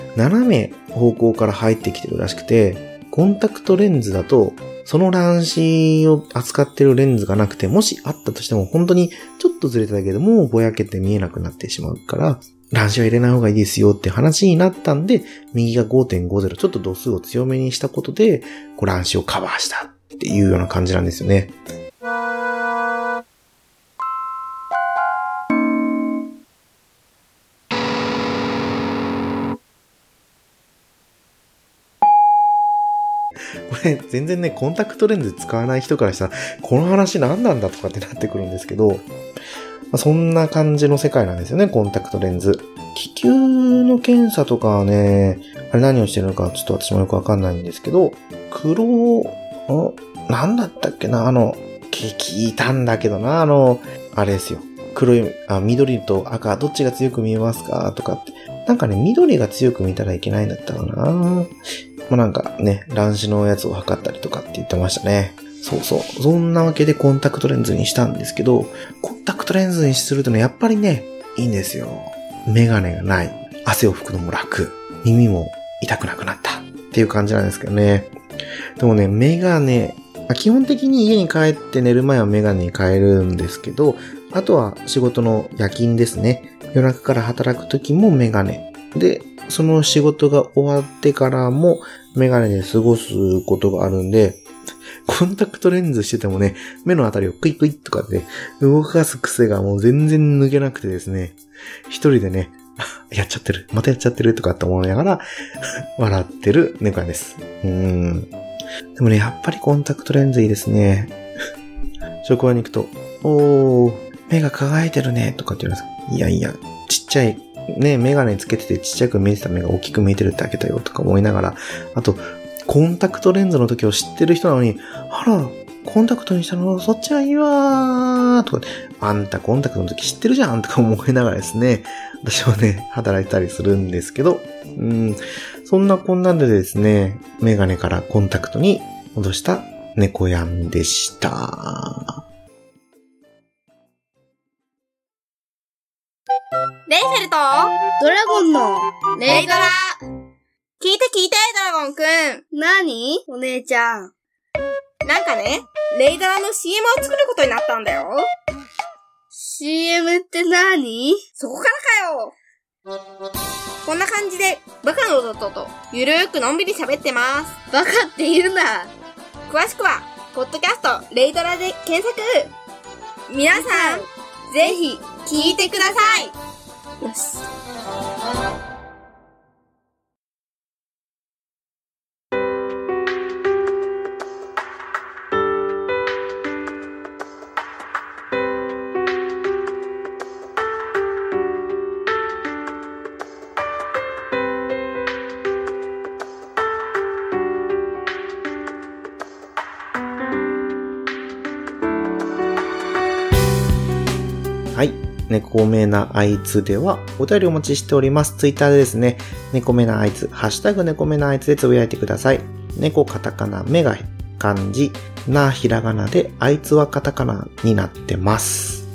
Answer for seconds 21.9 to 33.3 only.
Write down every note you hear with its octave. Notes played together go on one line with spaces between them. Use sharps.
A#3 B4
C6 E6
F5 G5 C6 F#6
F#5 G#5 C6 F6
A#3 C#4 D#4 D#5 C6 C#7
A#3 C#4 G#4 B4
G#5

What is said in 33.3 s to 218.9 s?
これ、全然ね、コンタクトレンズ使わない人からしたら、この話何なんだとかってなってくるんですけど、まあそんな感じの世界なんですよね、コンタクトレンズ。気球の検査とかはね、あれ何をしてるのかちょっと私もよくわかんないんですけど、黒、あなんだったっけなあの、聞いたんだけどな、あの、あれですよ。黒い、あ、緑と赤、どっちが強く見えますかとかって。なんかね、緑が強く見たらいけないんだったかなまあ、なんかね、乱視のやつを測ったりとかって言ってましたね。そうそう。そんなわけでコンタクトレンズにしたんですけど、コンタクトレンズにするとね、やっぱりね、いいんですよ。メガネがない。汗を拭くのも楽。耳も痛くなくなった。っていう感じなんですけどね。でもね、メガネ、基本的に家に帰って寝る前はメガネに変えるんですけど、あとは仕事の夜勤ですね。夜中から働く時もメガネ。で、その仕事が終わってからもメガネで過ごすことがあるんで、コンタクトレンズしててもね、目のあたりをクイクイとかで動かす癖がもう全然抜けなくてですね、一人でね、やっちゃってる、またやっちゃってるとかって思いながら笑ってる猫やんです。うん。でもね、やっぱりコンタクトレンズいいですね。職場に行くと、おー、目が輝いてるね、とかって言うんです。いやいや、ちっちゃい、ね、メガネつけててちっちゃく見えてた目が大きく見えてるだけだよ、とか思いながら、あと、コンタクトレンズの時を知ってる人なのに、あら、コンタクトにしたの、そっちはいいわー、とか、あんたコンタクトの時知ってるじゃん、とか思いながらですね、私はね、働いたりするんですけど、うん、そんなこんなんでですね、メガネからコンタクトに戻した猫やんでした。レイフェルトドラゴンの、レイドラ聞いて聞いて、ドラゴンくん何？お姉ちゃん。なんかね、レイドラの CM を作ることになったんだよ CM って何？そこからかよこんな感じで、バカの弟と、ゆるーくのんびり喋ってます。バカって言うな。詳しくは、ポッドキャスト、レイドラで検索皆さん、ぜひ、聞いてくださいよし。猫目なあいつでは、お便りお待ちしております。ツイッターでですね、猫目なあいつ、ハッシュタグ猫目なあいつでつぶやいてください。猫カタカナ、目が漢字、なひらがなで、あいつはカタカナになってます。